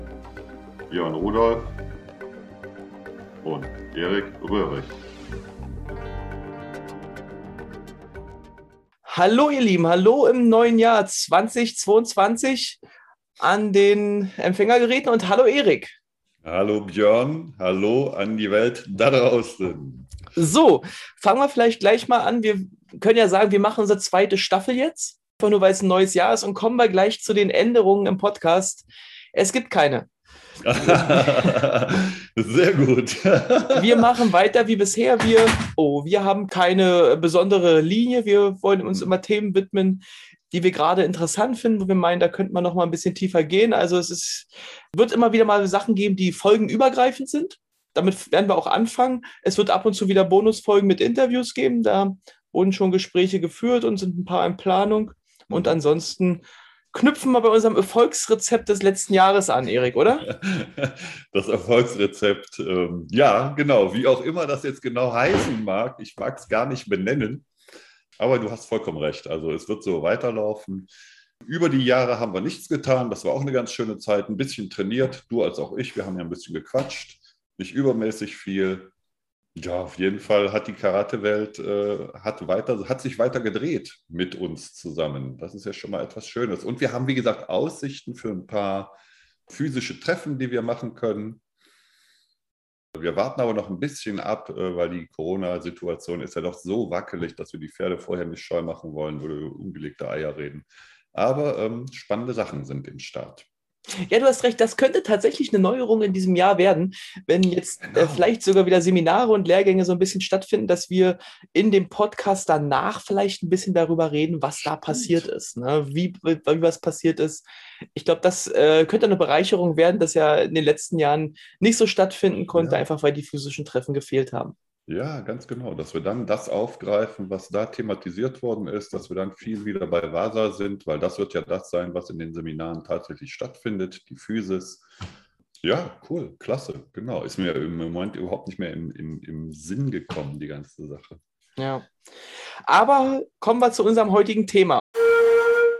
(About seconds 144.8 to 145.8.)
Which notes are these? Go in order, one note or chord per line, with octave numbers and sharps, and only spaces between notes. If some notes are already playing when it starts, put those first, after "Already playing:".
A#4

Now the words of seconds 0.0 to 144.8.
Björn Rudolf und Erik Röhrig. Hallo ihr Lieben, hallo im neuen Jahr 2022 an den Empfängergeräten und hallo Erik. Hallo Björn, hallo an die Welt da draußen. So, fangen wir vielleicht gleich mal an. Wir können ja sagen, wir machen unsere zweite Staffel jetzt, einfach nur weil es ein neues Jahr ist und kommen wir gleich zu den Änderungen im Podcast. Es gibt keine. Sehr gut. wir machen weiter wie bisher. Wir, oh, wir haben keine besondere Linie. Wir wollen uns immer Themen widmen, die wir gerade interessant finden, wo wir meinen, da könnte man noch mal ein bisschen tiefer gehen. Also es ist, wird immer wieder mal Sachen geben, die folgenübergreifend sind. Damit werden wir auch anfangen. Es wird ab und zu wieder Bonusfolgen mit Interviews geben. Da wurden schon Gespräche geführt und sind ein paar in Planung. Und mhm. ansonsten knüpfen wir bei unserem Erfolgsrezept des letzten Jahres an, Erik, oder? Das Erfolgsrezept, ähm, ja, genau. Wie auch immer das jetzt genau heißen mag, ich mag es gar nicht benennen. Aber du hast vollkommen recht. Also es wird so weiterlaufen. Über die Jahre haben wir nichts getan. Das war auch eine ganz schöne Zeit. Ein bisschen trainiert, du als auch ich. Wir haben ja ein bisschen gequatscht. Nicht übermäßig viel. Ja, auf jeden Fall hat die Karate-Welt äh, hat, hat sich weiter gedreht mit uns zusammen. Das ist ja schon mal etwas Schönes. Und wir haben, wie gesagt, Aussichten für ein paar physische Treffen, die wir machen können. Wir warten aber noch ein bisschen ab, äh, weil die Corona-Situation ist ja doch so wackelig, dass wir die Pferde vorher nicht scheu machen wollen, würde ungelegte Eier reden. Aber ähm, spannende Sachen sind im Start. Ja, du hast recht, das könnte tatsächlich eine Neuerung in diesem Jahr werden, wenn jetzt äh, genau. äh, vielleicht sogar wieder Seminare und Lehrgänge so ein bisschen stattfinden, dass wir in dem Podcast danach vielleicht ein bisschen darüber reden, was da passiert ist, ne? wie, wie, was passiert ist. Ich glaube, das äh, könnte eine Bereicherung werden, das ja in den letzten Jahren nicht so stattfinden konnte, ja. einfach weil die physischen Treffen gefehlt haben. Ja, ganz genau, dass wir dann das aufgreifen, was da thematisiert worden ist, dass wir dann viel wieder bei VASA sind, weil das wird ja das sein, was in den Seminaren tatsächlich stattfindet, die Physis. Ja, cool, klasse, genau. Ist mir im Moment überhaupt nicht mehr im, im, im Sinn gekommen, die ganze Sache. Ja. Aber kommen wir zu unserem heutigen Thema.